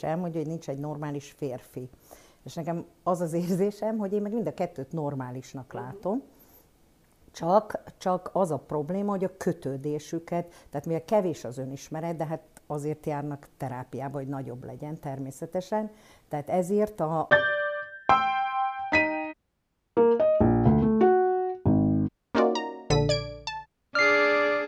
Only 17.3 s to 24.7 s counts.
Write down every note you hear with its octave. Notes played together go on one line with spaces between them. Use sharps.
D5 G6 A6
G5 C6 E6
D#4 B6 D#7
A#3
D#5
A#1
D2
A3
F#4
G#1
A#3 C#4 D#4 F4 F#4 D5
A#5
A#1 D3 A4 B6 D#7
D5 G#6 D7
A5
D4 G#4 D5 F6 C7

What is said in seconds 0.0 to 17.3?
elmondja, hogy nincs egy normális férfi. És nekem az az érzésem, hogy én meg mind a kettőt normálisnak látom, csak, csak az a probléma, hogy a kötődésüket, tehát mivel kevés az önismeret, de hát azért járnak terápiába, hogy nagyobb legyen természetesen. Tehát ezért a,